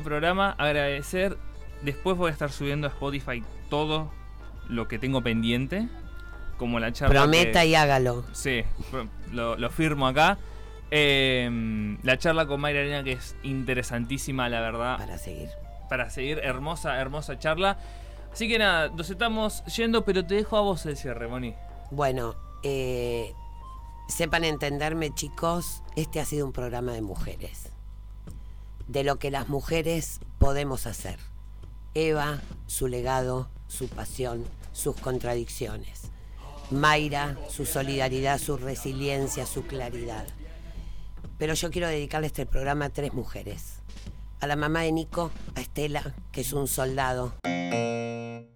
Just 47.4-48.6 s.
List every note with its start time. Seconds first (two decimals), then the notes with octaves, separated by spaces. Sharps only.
47.45 F2
47.72 A#2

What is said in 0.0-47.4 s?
programa. Agradecer, después voy a estar subiendo a Spotify todo lo que tengo pendiente, como la charla. Prometa que- y hágalo. Sí, lo, lo firmo acá. Eh, la charla con Mayra Arena que es interesantísima, la verdad. Para seguir. Para seguir, hermosa, hermosa charla. Así que nada, nos estamos yendo, pero te dejo a vos el cierre, Moni. Bueno, eh, sepan entenderme chicos, este ha sido un programa de mujeres. De lo que las mujeres podemos hacer. Eva, su legado, su pasión, sus contradicciones. Mayra, su solidaridad, su resiliencia, su claridad. Pero yo quiero dedicarle este programa a tres mujeres. A la mamá de Nico, a Estela, que es un soldado